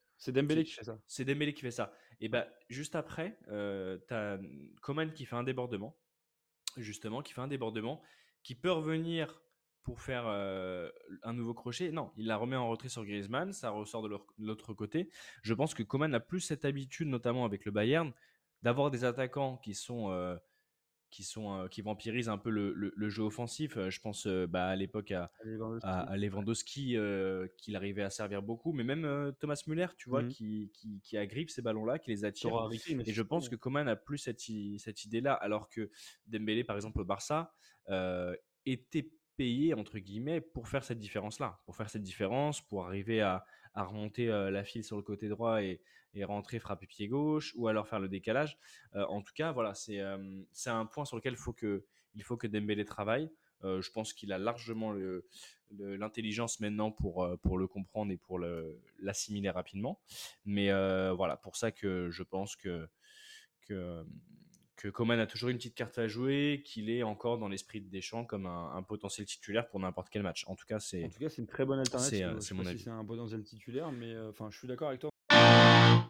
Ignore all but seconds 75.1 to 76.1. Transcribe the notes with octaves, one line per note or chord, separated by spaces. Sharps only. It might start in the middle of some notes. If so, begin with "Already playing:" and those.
A#2 F3 A#3 B3 D4 D5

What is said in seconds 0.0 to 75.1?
c'est Dembélé qui, fait ça c'est Dembélé qui fait ça et ben juste après euh, t'as Coman qui fait un débordement justement qui fait un débordement qui peut revenir pour faire euh, un nouveau crochet non il la remet en retrait sur Griezmann ça ressort de l'autre côté je pense que Coman a plus cette habitude notamment avec le Bayern d'avoir des attaquants qui sont qui sont euh, qui vampirisent un peu le, le, jeu offensif. Euh, je pense euh, bah, à l'époque à, à, Lewandowski, qu'il arrivait à servir beaucoup, mais même Thomas Müller, tu vois, mmh qui, qui, qui, agrippe ces ballons-là, qui les attire. et je pense que Coman a plus cette, cette idée-là, alors que Dembélé, par exemple, au Barça, était payé entre guillemets pour faire cette différence là pour faire cette différence pour arriver à, à remonter euh, la file sur le côté droit et, et, rentrer frapper pied gauche ou alors faire le décalage euh, en tout cas voilà c'est euh, c'est un point sur lequel faut que il faut que Dembélé travaille je pense qu'il a largement l'intelligence maintenant pour, pour le comprendre et pour l'assimiler rapidement. Mais voilà, pour ça que je pense que que Coman a toujours une petite carte à jouer, qu'il est encore dans l'esprit de Deschamps comme un, potentiel titulaire pour n'importe quel match. En tout cas, c'est en tout cas c'est une très bonne alternative. C'est mon avis. c'est un potentiel titulaire, mais euh, enfin, je suis d'accord avec toi.